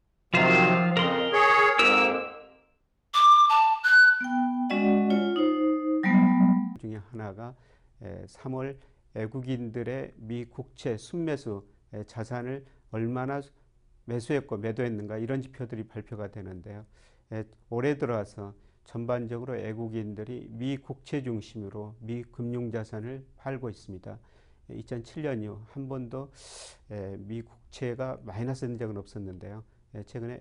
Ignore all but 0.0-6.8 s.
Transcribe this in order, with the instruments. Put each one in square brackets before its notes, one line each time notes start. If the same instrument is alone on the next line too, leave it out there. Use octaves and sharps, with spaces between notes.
[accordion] C3 D#3 F#3 [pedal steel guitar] F3 F4 C5
[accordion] F2 C#3 [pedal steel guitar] A#4 C6
[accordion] G#4 C#5
[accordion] F2 G#2 A#3 [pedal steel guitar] G4 A#4 E6
[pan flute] D6
A5
F#6
[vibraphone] B3 G5
G#3 C#4 F#4 D5 D#5 F#5
F4 C#5
D#4 C5
F#3 G3 A3 B3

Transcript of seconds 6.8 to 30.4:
중에 하나가 3월 외국인들의 미 국채 순매수 에, 자산을 얼마나 매수했고 매도했는가 이런 지표들이 발표가 되는데요. 에, 올해 들어와서 전반적으로 외국인들이 미 국채 중심으로 미 금융 자산을 팔고 있습니다. 2007년 이후 한 번도 에, 미 국채가 마이너스 된 적은 없었는데요. 에, 최근에